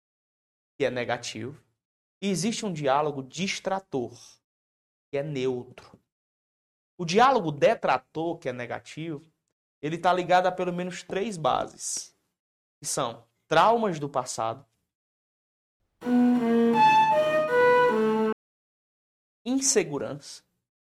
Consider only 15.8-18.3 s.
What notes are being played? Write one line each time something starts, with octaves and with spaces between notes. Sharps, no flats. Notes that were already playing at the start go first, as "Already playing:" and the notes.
B3
A#3
A5
D#5
B4
A3